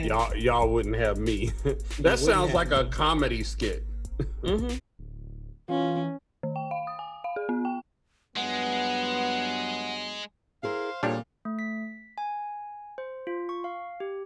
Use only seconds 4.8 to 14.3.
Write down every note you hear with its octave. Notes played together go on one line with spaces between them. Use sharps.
D1
E3 C#4 F4
D#3
G5
F5
D#6
G#5
F5
G#4
B3
G5
G2 F#3 G#3 B3 F#5
E4 G#4 A#4 C5 F5
E2 A#2 F3 G3 D4 F4 A4 C#5
A3
B6
G#5
C5
F4
C#6
F5
G4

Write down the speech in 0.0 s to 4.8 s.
y'all y'all wouldn't have me. that sounds have like a comedy skit. Mhm.